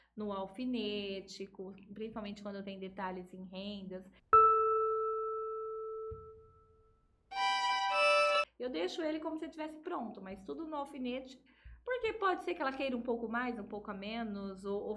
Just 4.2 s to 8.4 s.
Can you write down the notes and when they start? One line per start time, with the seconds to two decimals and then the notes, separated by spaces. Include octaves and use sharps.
4.33 A4 E6
7.33 G5 B5
7.92 D5 E6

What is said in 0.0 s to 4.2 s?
no alfinete, principalmente quando tem detalhes em rendas.